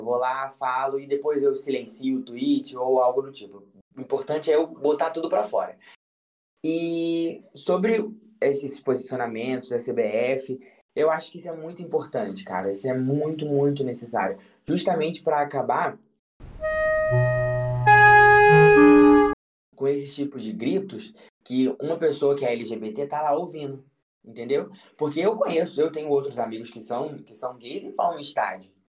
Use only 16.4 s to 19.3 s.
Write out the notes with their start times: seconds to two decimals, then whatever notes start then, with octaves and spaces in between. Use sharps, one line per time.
16.61 D#5
17.09 B2
17.87 G#4 G#5
18.48 D#3
18.76 D4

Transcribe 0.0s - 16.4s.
Eu vou lá, falo e depois eu silencio o tweet ou algo do tipo. O importante é eu botar tudo para fora. E sobre esses posicionamentos da CBF, eu acho que isso é muito importante, cara. Isso é muito, muito necessário. Justamente para acabar